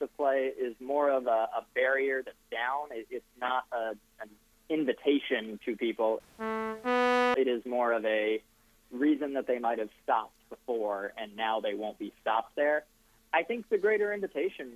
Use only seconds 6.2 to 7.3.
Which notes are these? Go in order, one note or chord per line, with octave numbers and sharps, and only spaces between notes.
A3
B3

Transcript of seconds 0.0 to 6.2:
of play is more of a, a barrier that's down. It, it's not a, an invitation to people.